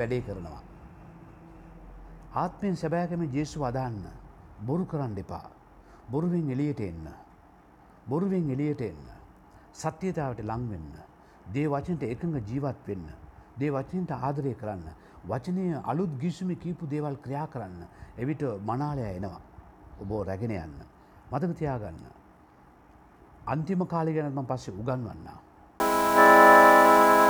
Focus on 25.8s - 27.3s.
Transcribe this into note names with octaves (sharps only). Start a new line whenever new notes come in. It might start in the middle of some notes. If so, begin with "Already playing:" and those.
Already playing: G#3 C4 E4
D5